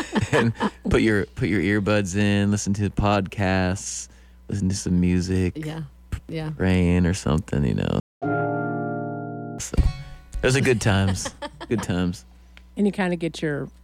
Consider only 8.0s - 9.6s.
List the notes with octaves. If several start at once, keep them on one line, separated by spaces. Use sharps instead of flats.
A#2 D#3 D4 G#4 F5 F#5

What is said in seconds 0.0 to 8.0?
and put your put your earbuds in, listen to podcasts, listen to some music yeah, yeah. rain or something, you know.